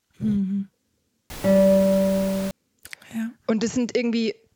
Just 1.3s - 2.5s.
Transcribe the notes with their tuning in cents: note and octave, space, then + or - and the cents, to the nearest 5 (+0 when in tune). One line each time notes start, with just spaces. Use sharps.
G3 -25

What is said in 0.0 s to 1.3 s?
Mhm.